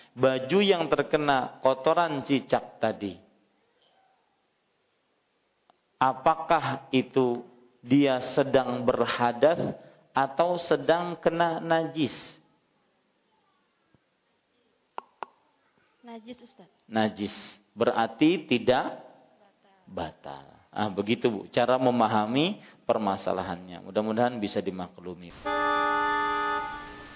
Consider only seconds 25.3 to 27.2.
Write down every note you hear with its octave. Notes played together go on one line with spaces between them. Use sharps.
D4 G#4 D5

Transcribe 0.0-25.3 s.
baju yang terkena kotoran cicak tadi apakah itu dia sedang berhadas atau sedang kena najis? Najis Ustaz. Najis. Berarti tidak batal. Ah, begitu Bu, cara memahami permasalahannya. Mudah-mudahan bisa dimaklumi.